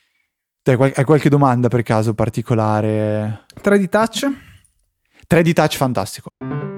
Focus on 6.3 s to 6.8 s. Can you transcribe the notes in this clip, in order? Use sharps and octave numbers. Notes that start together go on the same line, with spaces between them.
C3
D3
G3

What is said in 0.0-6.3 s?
Hai, qual- hai qualche domanda per caso particolare? 3D Touch? 3D Touch fantastico.